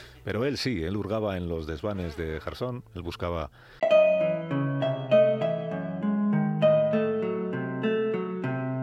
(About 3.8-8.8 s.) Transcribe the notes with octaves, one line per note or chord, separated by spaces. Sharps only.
E5
F#2 D#5
E3
C#3
C3 E5
A3 D#5
E3 E5
F#2
G#3
D#3
A2 D#5
A3
F#3
C3
A3
F#3
C3